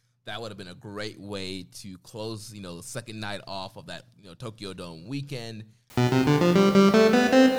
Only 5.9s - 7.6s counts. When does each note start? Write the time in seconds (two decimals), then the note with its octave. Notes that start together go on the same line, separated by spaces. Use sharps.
5.97 B2
6.12 C3
6.27 D3
6.41 F3
6.55 G3
6.75 G3
6.94 A3
7.13 B3
7.33 C4